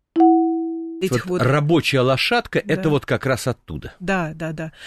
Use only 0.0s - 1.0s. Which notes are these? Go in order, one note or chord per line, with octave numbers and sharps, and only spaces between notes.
E4 F#5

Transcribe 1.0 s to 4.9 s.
этих вот, вот... рабочая лошадка, да. это вот как раз оттуда. Да, да, да,